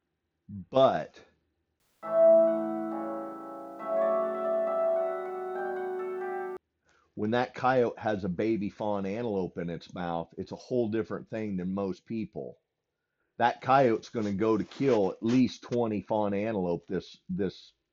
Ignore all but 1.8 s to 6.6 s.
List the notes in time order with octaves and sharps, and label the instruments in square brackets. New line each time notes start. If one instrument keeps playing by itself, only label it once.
[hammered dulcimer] A2 E3 A3 E5
F#5
C#3 G3
C#3 F#3 A3 E5
C#5 D5
F#5
E5
D5
B2 G3 E5
F#5
F#5
B2 G3 G5
F#5
A4
G4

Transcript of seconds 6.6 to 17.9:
when that coyote has a baby fawn antelope in its mouth, it's a whole different thing than most people. That coyote's going to go to kill at least 20 fawn antelope this this